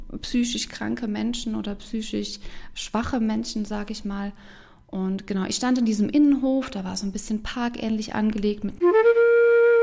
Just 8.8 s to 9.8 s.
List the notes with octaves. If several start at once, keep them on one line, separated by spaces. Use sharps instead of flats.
F4
A4
A#4
A#4